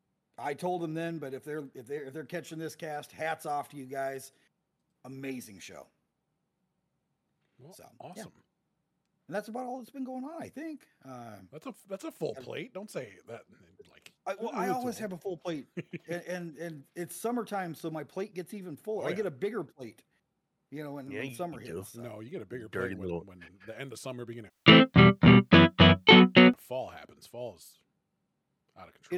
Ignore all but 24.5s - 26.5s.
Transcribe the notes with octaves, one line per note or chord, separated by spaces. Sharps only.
E3 A3 C4
E2 B2 G3
E2 B2 G3
F#2 E3 B3 E4
F#2 E3 B3 E4
F#3 B3 F#4 A4
F#3 B3